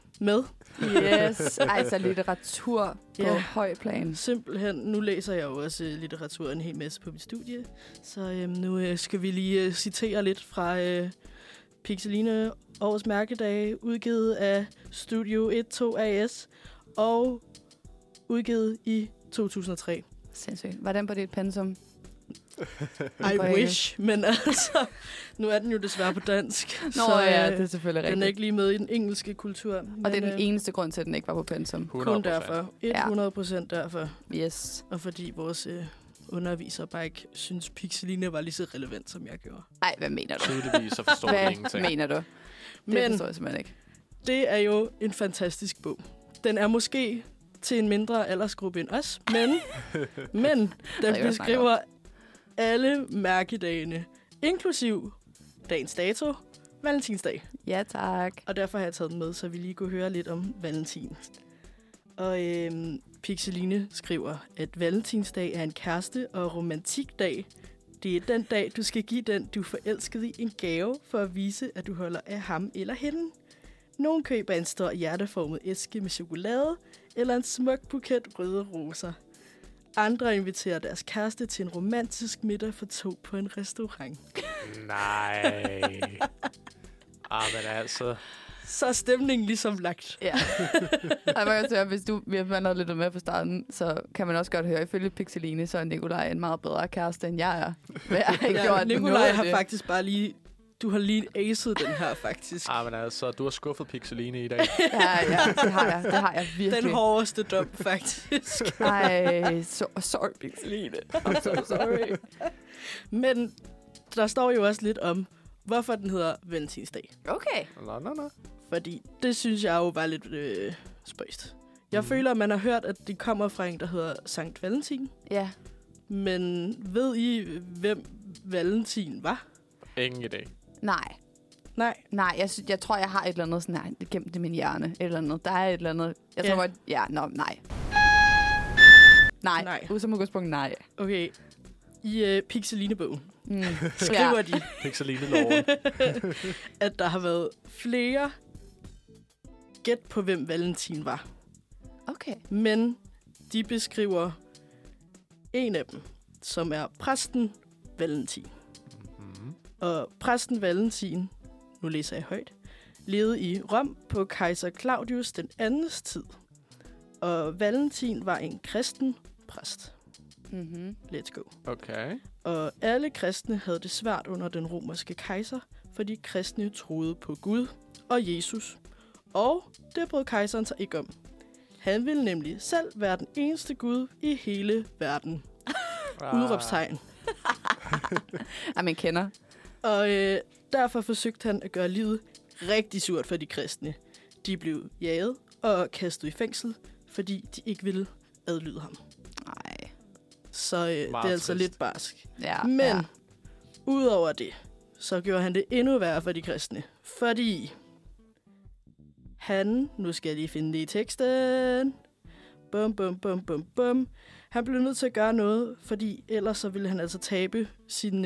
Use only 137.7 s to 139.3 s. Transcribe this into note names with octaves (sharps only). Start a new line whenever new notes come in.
G#5
A6